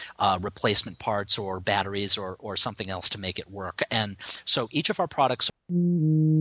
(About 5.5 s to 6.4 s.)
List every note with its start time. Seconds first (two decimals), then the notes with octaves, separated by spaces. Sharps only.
5.70 F3
5.99 D#3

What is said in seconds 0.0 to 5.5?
uh, replacement parts or batteries or, or something else to make it work. And so each of our products